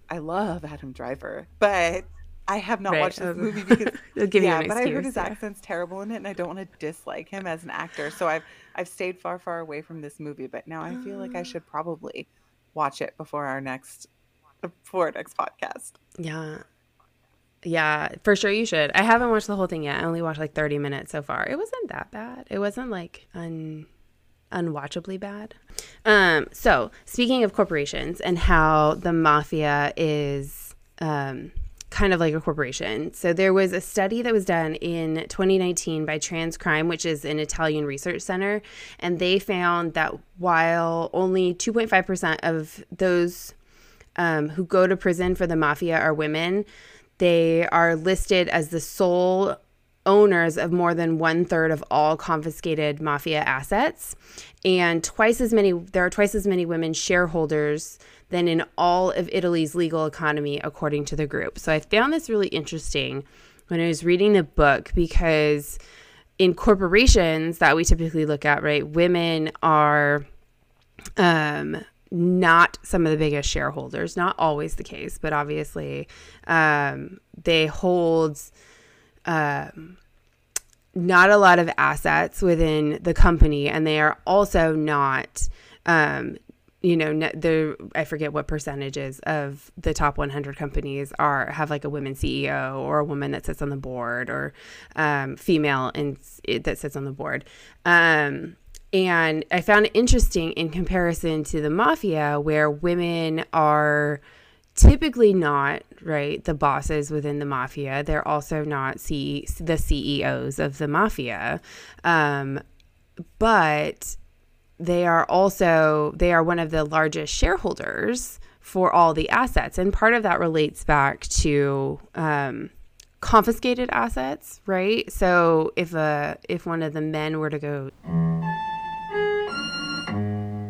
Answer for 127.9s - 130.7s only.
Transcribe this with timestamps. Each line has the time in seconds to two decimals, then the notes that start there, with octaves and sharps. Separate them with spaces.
128.05 E2
128.45 A5
129.10 G#4
129.49 F6
130.12 G#2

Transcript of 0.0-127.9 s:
I love Adam Driver, but I have not right. watched this movie because yeah, but I heard his yeah. accent's terrible in it, and I don't want to dislike him as an actor. So I've I've stayed far far away from this movie, but now I feel like I should probably watch it before our next before our next podcast. Yeah, yeah, for sure you should. I haven't watched the whole thing yet. I only watched like 30 minutes so far. It wasn't that bad. It wasn't like un unwatchably bad. Um, so speaking of corporations and how the mafia is um, kind of like a corporation. So there was a study that was done in 2019 by Transcrime, which is an Italian research center, and they found that while only 2.5% of those um, who go to prison for the mafia are women, they are listed as the sole owners of more than one third of all confiscated mafia assets, and twice as many. There are twice as many women shareholders than in all of Italy's legal economy, according to the group. So I found this really interesting when I was reading the book because in corporations that we typically look at, right, women are um, not some of the biggest shareholders, not always the case, but obviously um, they hold um, not a lot of assets within the company, and they are also not. Um, you know, the I forget what percentages of the top 100 companies are have like a women CEO or a woman that sits on the board or um, female and that sits on the board. Um, and I found it interesting in comparison to the mafia, where women are typically not right the bosses within the mafia. They're also not C- the CEOs of the mafia, um, but they are also they are one of the largest shareholders for all the assets, and part of that relates back to. Um, confiscated assets, right? So if a if one of the men were to go